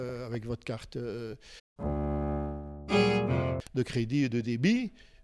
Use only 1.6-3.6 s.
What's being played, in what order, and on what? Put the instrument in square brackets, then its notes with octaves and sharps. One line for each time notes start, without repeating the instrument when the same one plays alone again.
[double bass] D2
[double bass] A#2 [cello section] F#3 G3 G#4
[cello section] F2 C3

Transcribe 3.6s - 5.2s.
crédit et de débit,